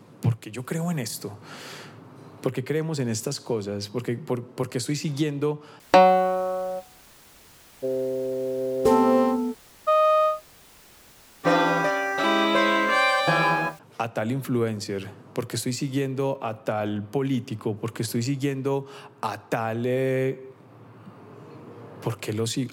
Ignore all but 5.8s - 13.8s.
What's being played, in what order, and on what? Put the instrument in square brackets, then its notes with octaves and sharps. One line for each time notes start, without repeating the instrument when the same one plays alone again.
[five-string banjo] F#3
[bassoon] C3
[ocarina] B3 [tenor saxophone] C4 [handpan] A4
[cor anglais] D#5
[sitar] E3 D4 B4 [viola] C#4 [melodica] G4
[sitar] D5
[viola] G#3 E4 [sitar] C#4
[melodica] C5 [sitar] C#5
[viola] D5 G5
[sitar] D#2 E3 F3 [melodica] G#5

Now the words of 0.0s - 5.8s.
por qué yo creo en esto. ¿Por qué creemos en estas cosas? ¿Por qué, por, qué estoy siguiendo